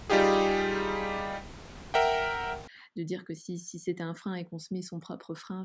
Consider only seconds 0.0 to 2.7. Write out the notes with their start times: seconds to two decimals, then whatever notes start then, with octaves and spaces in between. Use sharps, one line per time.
0.10 G3 D#4 F4 G4 G#4
1.94 A#4 E5 F#5 G5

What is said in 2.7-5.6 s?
de dire que si, si c'est un frein et qu'on se met son propre frein,